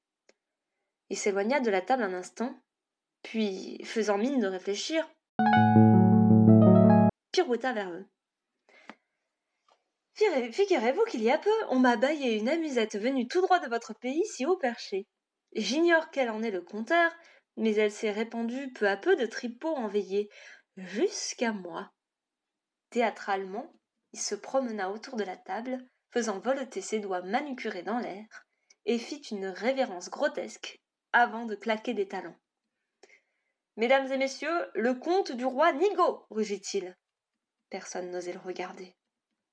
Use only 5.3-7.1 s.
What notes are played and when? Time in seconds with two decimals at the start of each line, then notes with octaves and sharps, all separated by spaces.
5.39 A3 F#5
5.46 G#5
5.53 A2 F#5
5.75 A2
5.94 F#3
6.12 A3
6.31 A2
6.48 A2 E5
6.62 F#3 D#5
6.75 E5
6.84 A3
6.90 G#5